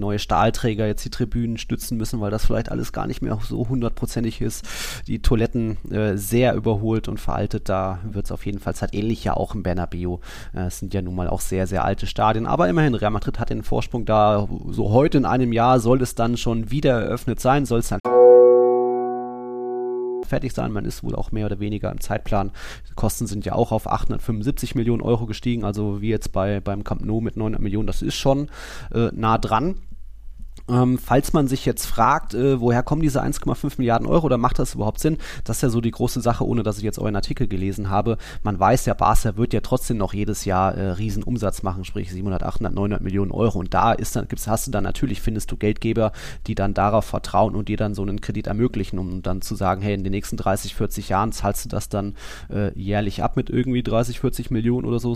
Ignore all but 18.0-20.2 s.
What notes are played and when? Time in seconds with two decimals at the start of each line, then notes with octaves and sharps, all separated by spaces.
18.05 B2 F#4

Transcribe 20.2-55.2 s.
fertig sein. Man ist wohl auch mehr oder weniger im Zeitplan. Die Kosten sind ja auch auf 875 Millionen Euro gestiegen. Also wie jetzt bei, beim Camp Nou mit 900 Millionen Millionen, das ist schon äh, nah dran. Ähm, falls man sich jetzt fragt, äh, woher kommen diese 1,5 Milliarden Euro oder macht das überhaupt Sinn? Das ist ja so die große Sache, ohne dass ich jetzt euren Artikel gelesen habe. Man weiß ja, Barca wird ja trotzdem noch jedes Jahr äh, riesen Umsatz machen, sprich 700, 800, 900 Millionen Euro. Und da ist dann, gibt's, hast du dann natürlich, findest du Geldgeber, die dann darauf vertrauen und dir dann so einen Kredit ermöglichen, um dann zu sagen, hey, in den nächsten 30, 40 Jahren zahlst du das dann äh, jährlich ab mit irgendwie 30, 40 Millionen oder so.